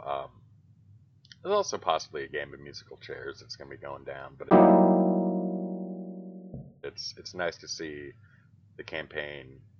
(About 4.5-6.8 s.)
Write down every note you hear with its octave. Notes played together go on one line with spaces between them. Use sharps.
F#3 G3 A#3 D#4 E4 G4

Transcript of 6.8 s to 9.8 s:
it's it's nice to see the campaign